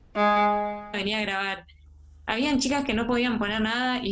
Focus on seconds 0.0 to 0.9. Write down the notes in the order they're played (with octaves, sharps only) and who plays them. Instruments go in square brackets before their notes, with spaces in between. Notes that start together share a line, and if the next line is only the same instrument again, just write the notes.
[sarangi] G#3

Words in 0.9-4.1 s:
venía a grabar. Habían chicas que no podían poner nada y